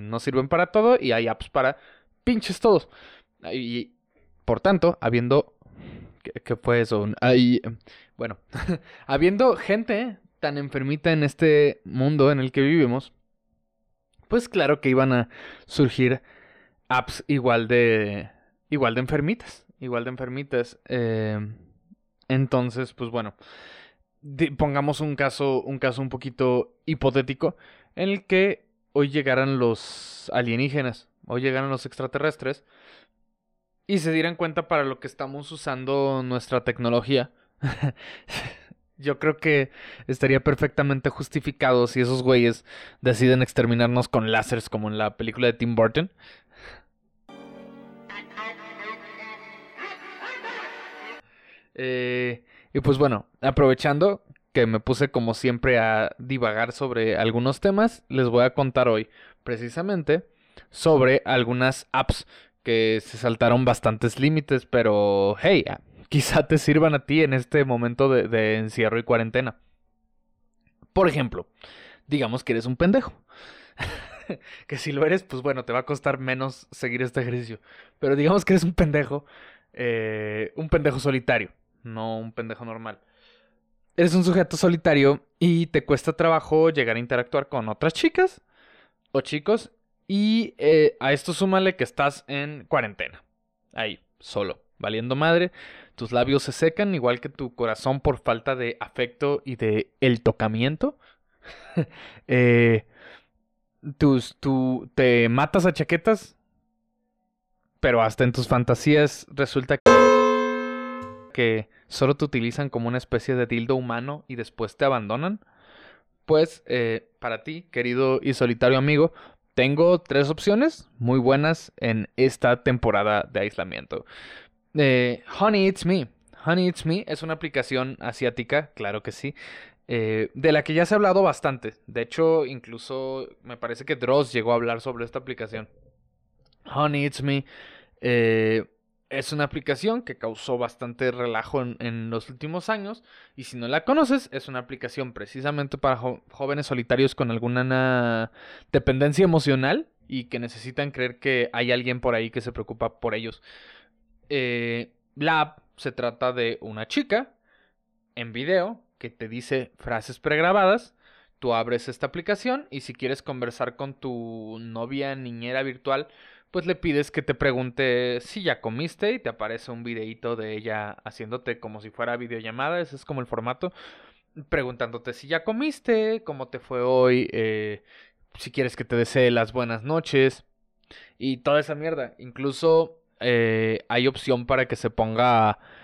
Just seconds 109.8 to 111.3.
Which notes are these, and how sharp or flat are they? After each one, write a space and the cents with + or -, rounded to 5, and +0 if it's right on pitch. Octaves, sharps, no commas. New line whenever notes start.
B3 -15 A4 -35 C5 +0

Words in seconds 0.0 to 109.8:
no sirven para todo y hay apps para pinches todos. Y por tanto, habiendo... ¿Qué, fue eso? Bueno, habiendo gente tan enfermita en este mundo en el que vivimos, pues claro que iban a surgir apps igual de... igual de enfermitas, igual de enfermitas. Eh, entonces, pues bueno, pongamos un caso, un caso un poquito hipotético en el que hoy llegaran los alienígenas, hoy llegaran los extraterrestres, y se dieran cuenta para lo que estamos usando nuestra tecnología. Yo creo que estaría perfectamente justificado si esos güeyes deciden exterminarnos con láseres como en la película de Tim Burton. Eh, y pues bueno, aprovechando que me puse como siempre a divagar sobre algunos temas, les voy a contar hoy precisamente sobre algunas apps que se saltaron bastantes límites, pero hey, quizá te sirvan a ti en este momento de, encierro y cuarentena. Por ejemplo, digamos que eres un pendejo. que si lo eres, pues bueno, te va a costar menos seguir este ejercicio. Pero digamos que eres un pendejo, eh, un pendejo solitario, no un pendejo normal. Eres un sujeto solitario y te cuesta trabajo llegar a interactuar con otras chicas o chicos y eh, a esto súmale que estás en cuarentena. Ahí, solo, valiendo madre. Tus labios se secan, igual que tu corazón por falta de afecto y de el tocamiento. Eh, tus, tú te matas a chaquetas, pero hasta en tus fantasías resulta